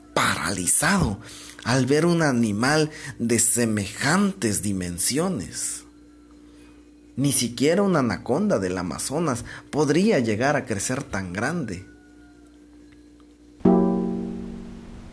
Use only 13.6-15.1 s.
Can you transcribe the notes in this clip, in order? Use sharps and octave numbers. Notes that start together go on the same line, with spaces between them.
F#3 A#3 E4 G4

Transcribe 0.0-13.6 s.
paralizado al ver un animal de semejantes dimensiones. Ni siquiera una anaconda del Amazonas podría llegar a crecer tan grande.